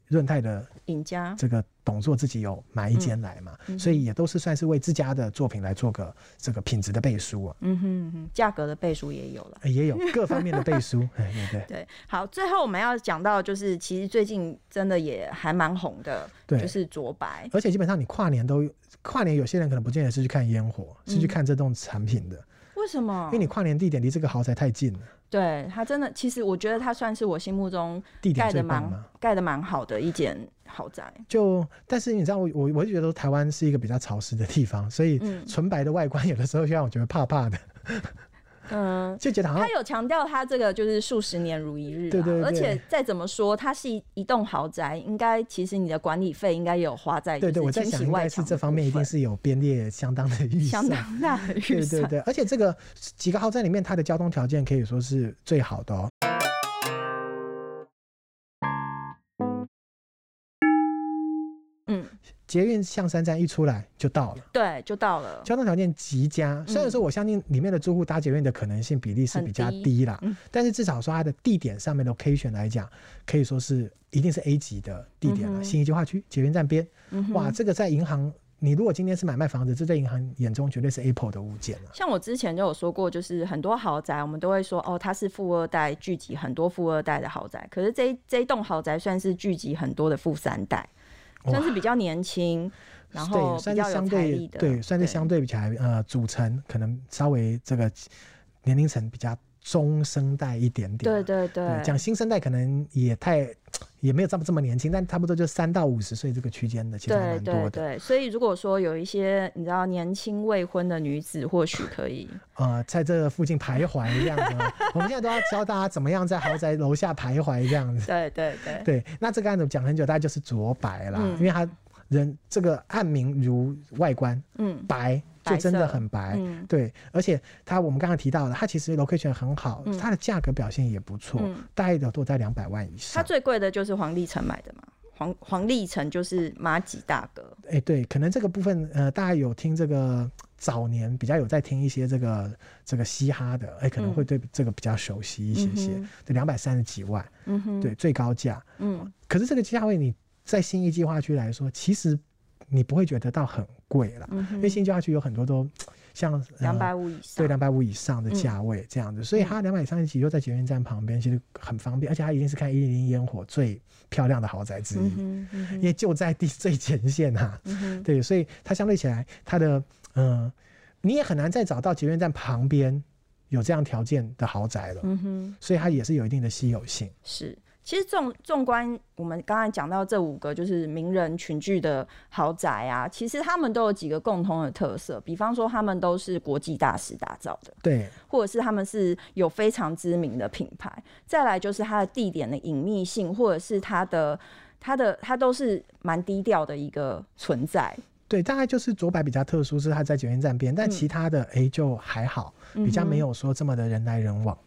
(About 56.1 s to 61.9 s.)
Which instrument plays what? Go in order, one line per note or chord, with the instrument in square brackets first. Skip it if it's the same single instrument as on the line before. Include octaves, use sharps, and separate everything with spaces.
[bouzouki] E3 F3 A#3
D5 E5 F#5
G#4
C3 D#3
[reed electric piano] C#2 A5 A#5 C6 D6 G#6
G#2 B3
[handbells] D#4